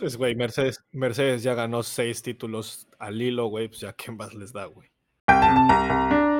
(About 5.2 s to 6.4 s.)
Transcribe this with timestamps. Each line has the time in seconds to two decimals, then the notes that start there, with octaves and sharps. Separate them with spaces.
5.28 C2 G5
5.42 A5
5.48 C3
5.56 A5
5.69 C2 A#5
5.90 C2
6.11 D4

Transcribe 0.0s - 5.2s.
Pues, güey, Mercedes, Mercedes ya ganó seis títulos al hilo, güey, pues ya qué más les da, güey.